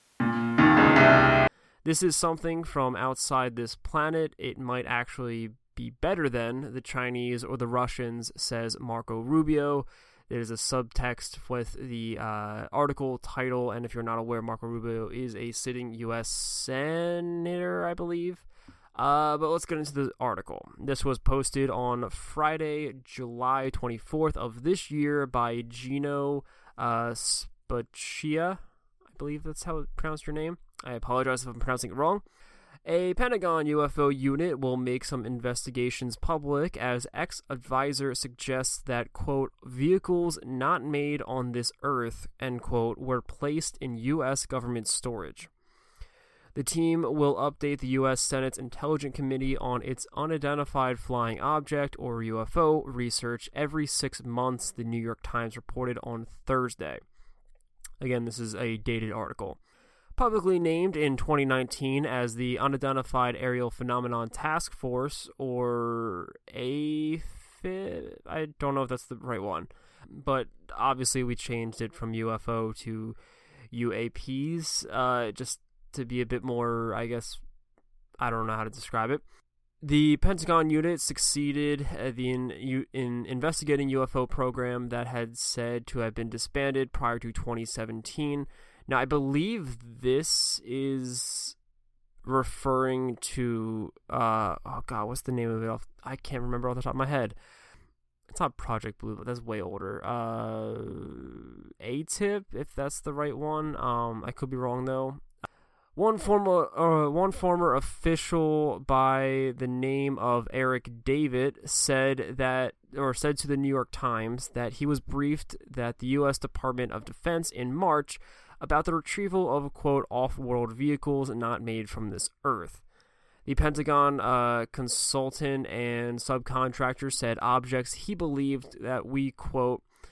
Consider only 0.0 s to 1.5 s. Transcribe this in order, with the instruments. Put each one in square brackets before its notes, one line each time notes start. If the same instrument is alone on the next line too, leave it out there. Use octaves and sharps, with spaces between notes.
[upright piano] A#2
D#2 D#3
C#2 C#3
C2 C3